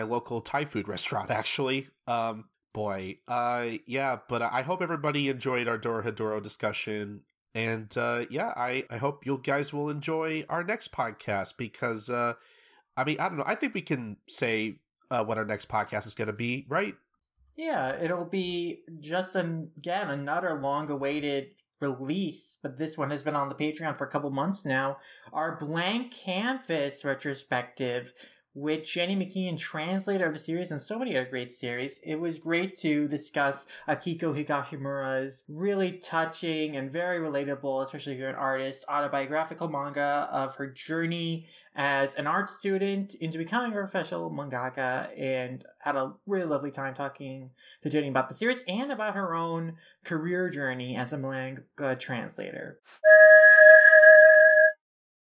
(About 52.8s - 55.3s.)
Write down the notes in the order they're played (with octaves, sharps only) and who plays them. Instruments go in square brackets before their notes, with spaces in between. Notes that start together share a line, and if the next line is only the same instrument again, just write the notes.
[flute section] D#5 G#6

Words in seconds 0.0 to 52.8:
local Thai food restaurant. Actually, um, boy, uh, yeah, but I hope everybody enjoyed our Dorohedoro discussion. And uh, yeah, I, I hope you guys will enjoy our next podcast because uh, I mean I don't know I think we can say uh, what our next podcast is going to be, right? Yeah, it'll be just an, again another long-awaited release, but this one has been on the Patreon for a couple months now. Our blank canvas retrospective with Jenny McKeon, translator of the series and so many other great series. It was great to discuss Akiko Higashimura's really touching and very relatable, especially if you're an artist, autobiographical manga of her journey as an art student into becoming a professional mangaka and had a really lovely time talking to Jenny about the series and about her own career journey as a manga translator